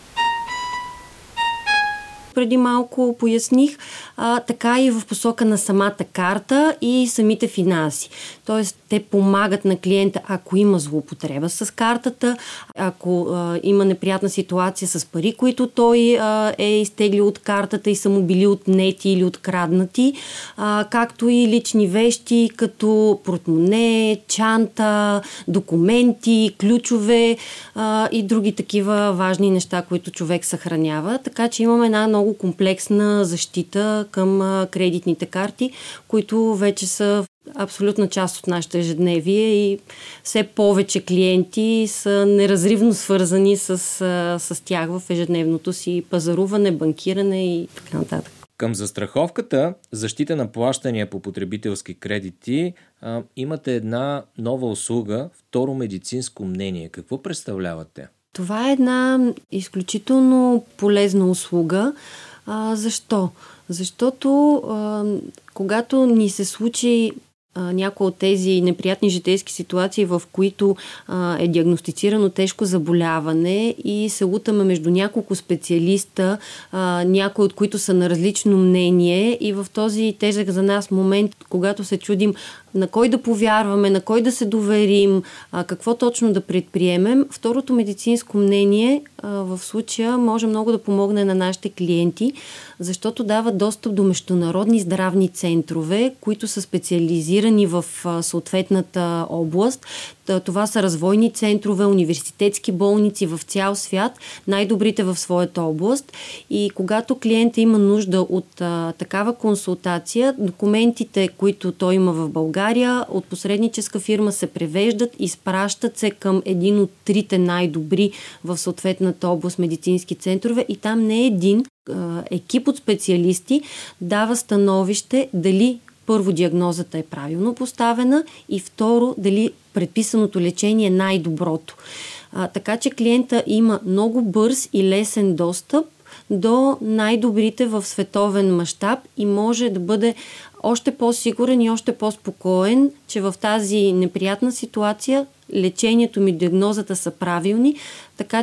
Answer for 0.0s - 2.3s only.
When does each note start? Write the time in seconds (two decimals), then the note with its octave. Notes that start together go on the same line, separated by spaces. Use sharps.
0.17 A#5
0.47 B5
1.37 A#5
1.67 G#5